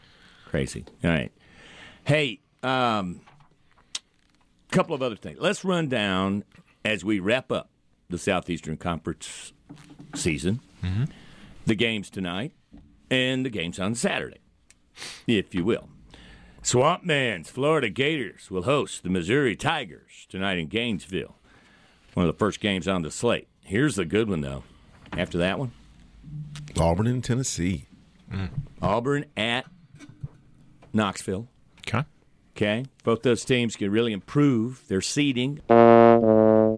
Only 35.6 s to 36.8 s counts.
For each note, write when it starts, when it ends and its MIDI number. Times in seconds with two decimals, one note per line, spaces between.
35.70 36.16 46
36.22 36.75 45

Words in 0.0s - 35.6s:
Crazy. All right. Hey, um, couple of other things. Let's run down as we wrap up the Southeastern Conference season. Mm-hmm. The games tonight and the games on Saturday, if you will. Swamp Man's Florida Gators will host the Missouri Tigers tonight in Gainesville. One of the first games on the slate. Here's the good one, though. After that one, Auburn and Tennessee. Mm. Auburn at Knoxville. Okay. Okay. Both those teams can really improve their seeding.